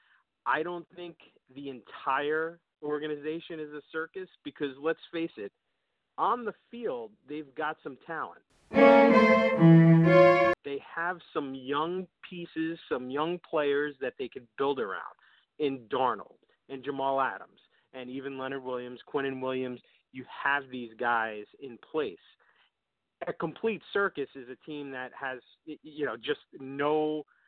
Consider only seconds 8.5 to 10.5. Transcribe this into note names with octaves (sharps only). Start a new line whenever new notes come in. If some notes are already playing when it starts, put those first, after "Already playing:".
A3 A#3 C#4
A3 C5
E3
F4 C#5